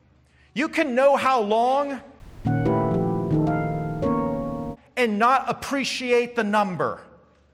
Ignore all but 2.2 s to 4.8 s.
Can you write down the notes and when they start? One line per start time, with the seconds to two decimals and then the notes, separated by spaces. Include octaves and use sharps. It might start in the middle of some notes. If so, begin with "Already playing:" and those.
2.45 A#2 D#3 A#3 C#4 F#5
2.65 A3 E4 G4 B4
2.91 F3 G4
3.31 D#3 D#4 A4
3.47 F5
4.02 A#3 B3 C#4 A#4 C#5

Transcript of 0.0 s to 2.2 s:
You can know how long